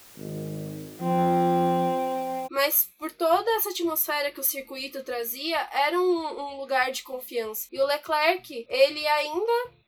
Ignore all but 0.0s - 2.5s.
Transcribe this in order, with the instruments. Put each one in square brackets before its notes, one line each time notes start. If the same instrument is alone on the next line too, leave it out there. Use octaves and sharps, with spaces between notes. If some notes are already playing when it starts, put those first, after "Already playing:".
[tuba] G#1
[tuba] F3 [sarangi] C4